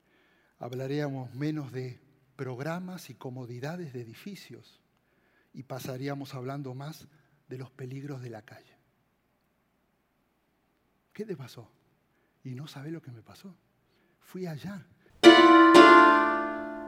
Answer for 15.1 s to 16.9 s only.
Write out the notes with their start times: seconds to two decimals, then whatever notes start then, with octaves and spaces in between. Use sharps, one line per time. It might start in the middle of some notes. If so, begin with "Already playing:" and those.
15.24 E4 F4 D5 F#5
15.74 A3 D4 F4 F5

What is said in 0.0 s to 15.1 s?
hablaríamos menos de programas y comodidades de edificios y pasaríamos hablando más de los peligros de la calle. ¿Qué te pasó? Y no sabe lo que me pasó. Fui allá